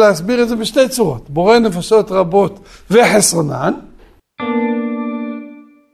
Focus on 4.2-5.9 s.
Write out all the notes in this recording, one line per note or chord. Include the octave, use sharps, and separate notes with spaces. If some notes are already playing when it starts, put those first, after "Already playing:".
A#3 B3 D4 D6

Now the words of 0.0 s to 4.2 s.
להסביר את זה בשתי צורות. בורא נפשות רבות וחסרונן,